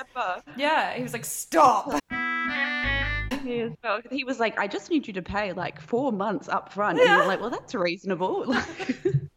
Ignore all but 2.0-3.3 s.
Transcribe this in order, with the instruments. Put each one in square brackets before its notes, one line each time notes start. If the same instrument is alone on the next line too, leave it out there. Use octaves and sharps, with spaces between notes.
[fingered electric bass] B3 [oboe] E4
[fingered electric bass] B3 [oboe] D4
[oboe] C#4
D4
[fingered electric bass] G#1 [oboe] C#4
[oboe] D4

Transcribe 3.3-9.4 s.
He was, well, he was like, I just need you to pay like four months up front. And you were like, well, that's reasonable.